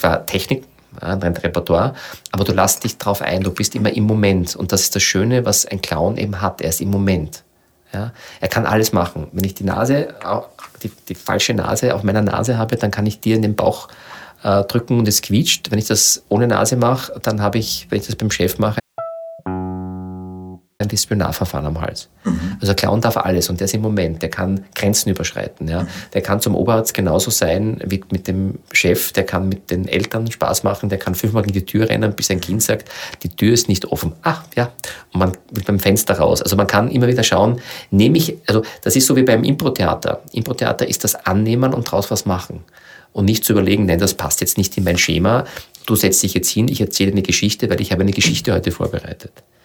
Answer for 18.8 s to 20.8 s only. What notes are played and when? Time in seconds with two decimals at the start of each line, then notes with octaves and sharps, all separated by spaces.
18.98 E5
19.46 F#2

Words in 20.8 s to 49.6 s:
ein Disziplinarverfahren am Hals. Mhm. Also Clown darf alles und der ist im Moment, der kann Grenzen überschreiten. Ja. Mhm. Der kann zum Oberarzt genauso sein wie mit dem Chef, der kann mit den Eltern Spaß machen, der kann fünfmal in die Tür rennen, bis ein Kind sagt, die Tür ist nicht offen. Ach ja, und man will beim Fenster raus. Also man kann immer wieder schauen, nehme ich, also das ist so wie beim Impro-Theater. Impro-Theater ist das Annehmen und daraus was machen und nicht zu überlegen, nein, das passt jetzt nicht in mein Schema, du setzt dich jetzt hin, ich erzähle eine Geschichte, weil ich habe eine Geschichte heute vorbereitet.